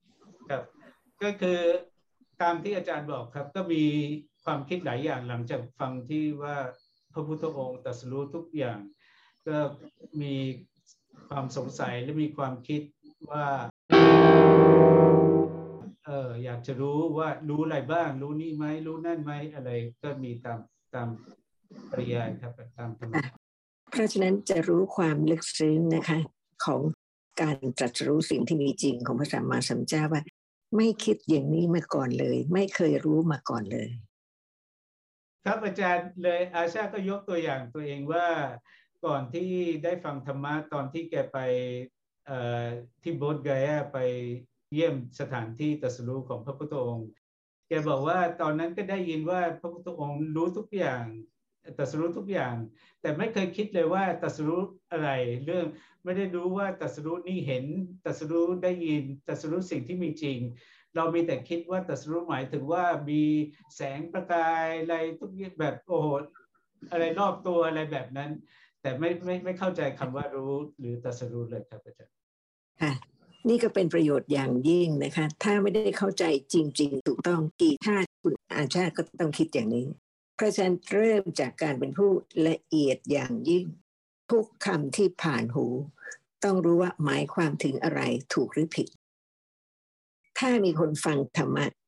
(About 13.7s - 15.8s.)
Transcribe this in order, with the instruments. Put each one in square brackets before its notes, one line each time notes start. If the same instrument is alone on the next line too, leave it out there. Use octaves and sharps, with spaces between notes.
[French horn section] F#2 D#3 E3 [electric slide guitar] E4 G4